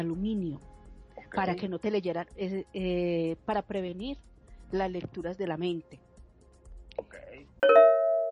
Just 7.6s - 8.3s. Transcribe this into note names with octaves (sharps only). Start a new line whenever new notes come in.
C#5
A#4
E5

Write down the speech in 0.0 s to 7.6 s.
aluminio okay. para que no te leyeran, eh, para prevenir las lecturas de la mente. Okay.